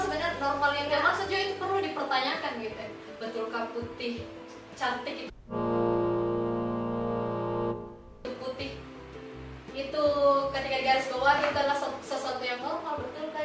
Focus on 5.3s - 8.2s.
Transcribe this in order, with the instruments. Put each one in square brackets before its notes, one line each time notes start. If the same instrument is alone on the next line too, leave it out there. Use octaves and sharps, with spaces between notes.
[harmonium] A#2 F3 G#3 A#3